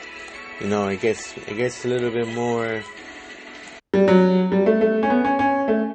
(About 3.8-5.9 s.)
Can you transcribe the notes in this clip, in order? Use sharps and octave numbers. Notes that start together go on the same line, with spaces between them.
G3
F#3
G3
A3
A3
C#4
B3
C#4
C#4
A3